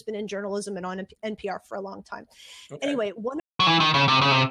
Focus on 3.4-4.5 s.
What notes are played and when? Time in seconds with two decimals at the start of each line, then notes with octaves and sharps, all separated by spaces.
3.60 F#3
3.67 E3
3.80 D#3
3.94 C#3
4.08 C3
4.21 C#3
4.31 C3